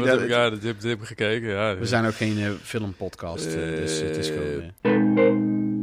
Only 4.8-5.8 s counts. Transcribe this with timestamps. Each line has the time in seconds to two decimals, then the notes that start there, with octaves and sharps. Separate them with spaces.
4.85 B2 G#3 C4 D#4 A4 B4
5.17 A#4 C5